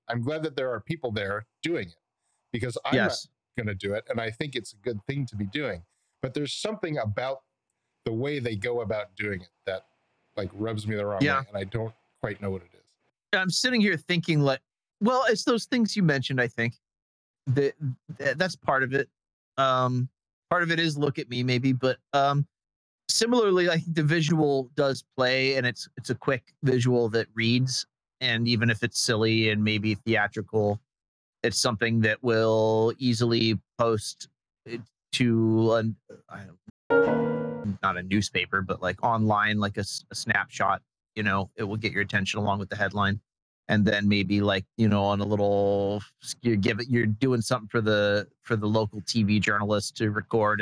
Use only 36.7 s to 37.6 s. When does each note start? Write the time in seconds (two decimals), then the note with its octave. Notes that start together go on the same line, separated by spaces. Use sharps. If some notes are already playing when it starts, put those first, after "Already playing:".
36.90 C#4 A#4
37.06 A#3 B4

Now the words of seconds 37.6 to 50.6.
not a newspaper, but like online, like a snapshot. You know, it will get your attention along with the headline and then maybe like you know on a little you give it you're doing something for the for the local tv journalist to record